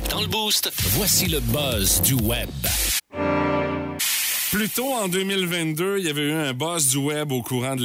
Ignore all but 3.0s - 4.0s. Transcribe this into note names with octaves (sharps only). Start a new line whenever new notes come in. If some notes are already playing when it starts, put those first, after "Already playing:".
F2 D3 G3 A#3 D4